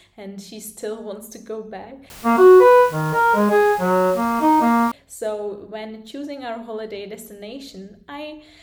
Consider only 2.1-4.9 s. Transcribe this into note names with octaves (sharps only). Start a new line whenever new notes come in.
A#3
F#4
B4
D#3
A#4
G#3
G#4
F#3
A#3
D#4
A#3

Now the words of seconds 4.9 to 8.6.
So, when choosing our holiday destination, I